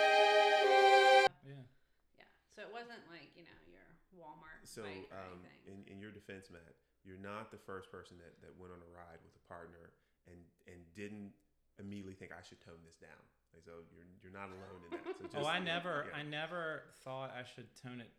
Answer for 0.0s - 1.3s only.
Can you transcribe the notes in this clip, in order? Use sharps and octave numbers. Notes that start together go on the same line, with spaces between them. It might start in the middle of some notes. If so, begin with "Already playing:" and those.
Already playing: G#4 D#5 G5
G4 C5 G5